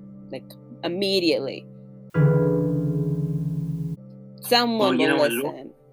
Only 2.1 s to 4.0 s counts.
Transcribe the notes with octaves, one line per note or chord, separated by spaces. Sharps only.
C#2 D3 E3 G#4 B4 F6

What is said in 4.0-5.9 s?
Someone well, will know, listen.